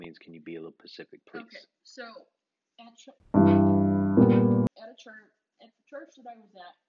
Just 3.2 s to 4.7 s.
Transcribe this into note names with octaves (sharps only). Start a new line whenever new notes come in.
G2 E3 G3
A#2 G3 B3